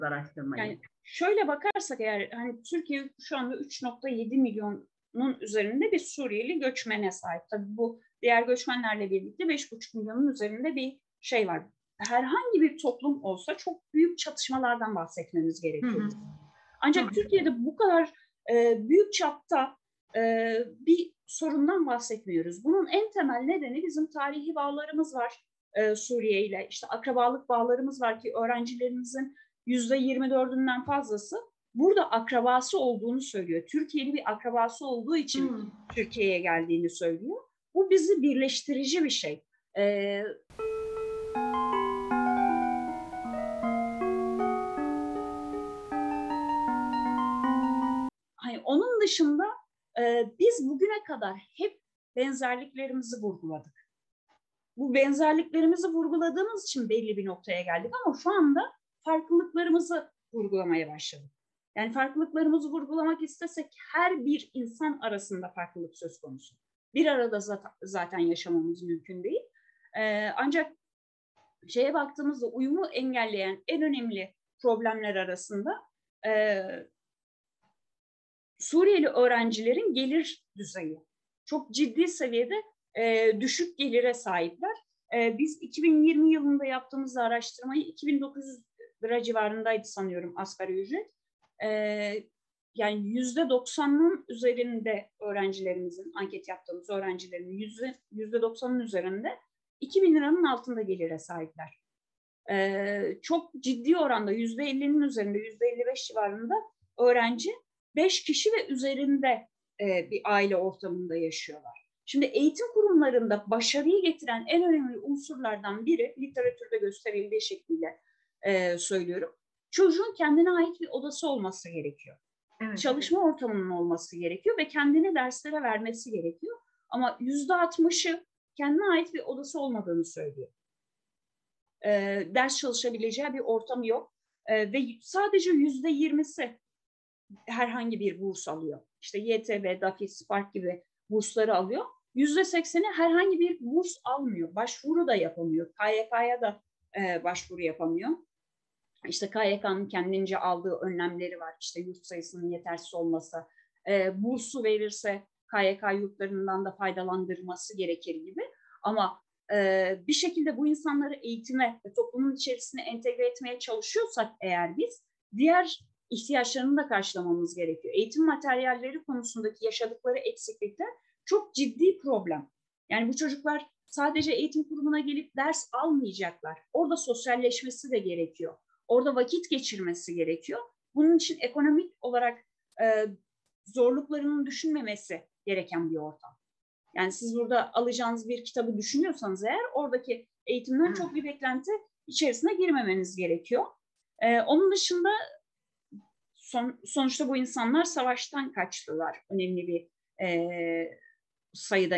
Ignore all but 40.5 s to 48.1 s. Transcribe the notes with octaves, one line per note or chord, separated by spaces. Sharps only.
A4
A4
B3 G#5
C6
G4 B5
B3 G#5
F#5
G5
E4
F#5
D#4
F#5
A#3
D#5
E5
A#3 F5
F#4
G#4 F#5
D4
G#4
G#4
D4 G5
A5
D4 A#5
A#5
B3
A#5
B3
C6
C4 B5
A#5
C4 B5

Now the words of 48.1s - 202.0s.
hani onun dışında e, biz bugüne kadar hep benzerliklerimizi vurguladık. Bu benzerliklerimizi vurguladığımız için belli bir noktaya geldik ama şu anda farklılıklarımızı vurgulamaya başladık. Yani farklılıklarımızı vurgulamak istesek her bir insan arasında farklılık söz konusu. Bir arada zaten yaşamamız mümkün değil. Ee, ancak şeye baktığımızda uyumu engelleyen en önemli problemler arasında e, Suriyeli öğrencilerin gelir düzeyi. Çok ciddi seviyede e, düşük gelire sahipler. E, biz 2020 yılında yaptığımız araştırmayı 2900 lira civarındaydı sanıyorum asgari ücret. E, yani yüzde doksanın üzerinde öğrencilerimizin, anket yaptığımız öğrencilerin yüzde yüzde doksanın üzerinde 2000 liranın altında gelire sahipler. Ee, çok ciddi oranda yüzde ellinin üzerinde, yüzde elli beş civarında öğrenci beş kişi ve üzerinde e, bir aile ortamında yaşıyorlar. Şimdi eğitim kurumlarında başarıyı getiren en önemli unsurlardan biri literatürde gösterildiği şekliyle e, söylüyorum. Çocuğun kendine ait bir odası olması gerekiyor. Evet. Çalışma ortamının olması gerekiyor ve kendini derslere vermesi gerekiyor. Ama yüzde altmışı kendine ait bir odası olmadığını söylüyor. E, ders çalışabileceği bir ortamı yok. E, ve sadece yüzde yirmisi herhangi bir burs alıyor. İşte YTB, DAFİ, Spark gibi bursları alıyor. Yüzde sekseni herhangi bir burs almıyor. Başvuru da yapamıyor. KYK'ya da e, başvuru yapamıyor. İşte KYK'nın kendince aldığı önlemleri var. İşte yurt sayısının yetersiz olması, e, bursu verirse KYK yurtlarından da faydalandırması gerekir gibi. Ama e, bir şekilde bu insanları eğitime ve toplumun içerisine entegre etmeye çalışıyorsak eğer biz diğer ihtiyaçlarını da karşılamamız gerekiyor. Eğitim materyalleri konusundaki yaşadıkları eksiklikler çok ciddi problem. Yani bu çocuklar sadece eğitim kurumuna gelip ders almayacaklar. Orada sosyalleşmesi de gerekiyor. Orada vakit geçirmesi gerekiyor. Bunun için ekonomik olarak e, zorluklarının düşünmemesi gereken bir ortam. Yani siz burada alacağınız bir kitabı düşünüyorsanız eğer oradaki eğitimden çok bir beklenti içerisine girmemeniz gerekiyor. Ee, onun dışında son, sonuçta bu insanlar savaştan kaçtılar. Önemli bir e, sayıda